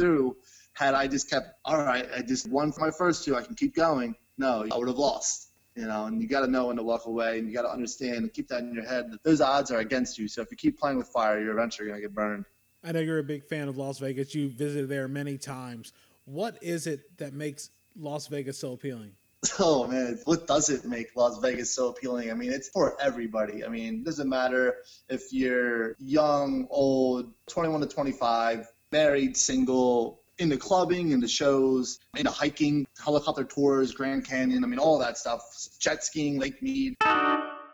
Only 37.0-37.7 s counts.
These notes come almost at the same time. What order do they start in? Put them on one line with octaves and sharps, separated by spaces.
A4 D#4 F#4 D4